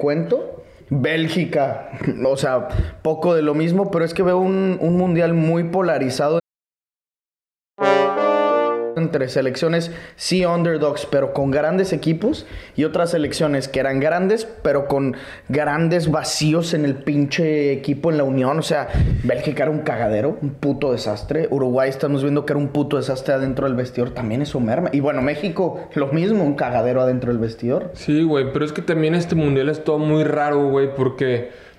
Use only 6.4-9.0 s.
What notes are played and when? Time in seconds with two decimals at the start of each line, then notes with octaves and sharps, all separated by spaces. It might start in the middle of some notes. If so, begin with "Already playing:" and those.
7.80 C#3 G3
8.16 G#2 D4
8.50 A#2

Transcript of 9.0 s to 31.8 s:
entre selecciones, sí, underdogs, pero con grandes equipos, y otras selecciones que eran grandes, pero con grandes vacíos en el pinche equipo en la unión. O sea, Bélgica era un cagadero, un puto desastre. Uruguay estamos viendo que era un puto desastre adentro del vestidor, también eso merma. Y bueno, México, lo mismo, un cagadero adentro del vestidor. Sí, güey, pero es que también este mundial es todo muy raro, güey, porque